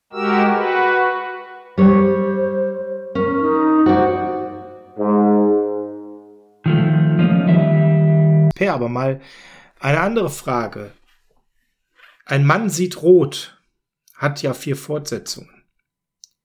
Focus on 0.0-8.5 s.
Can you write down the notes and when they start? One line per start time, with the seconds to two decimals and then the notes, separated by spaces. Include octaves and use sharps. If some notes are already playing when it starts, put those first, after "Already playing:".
0.13 G#3 F#4 G4 A#4 E6
0.53 F#4 B4
1.77 G3 C5 C#5
3.15 C#4 A#4
3.41 D#4
3.86 F#4 C5 D5
4.98 G#2
6.66 D#3 F3 A3
7.19 F3 A#3 C#4 D#4
7.46 D#3 G3 E5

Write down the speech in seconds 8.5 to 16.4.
Per, aber mal eine andere Frage. Ein Mann sieht rot hat ja vier Fortsetzungen.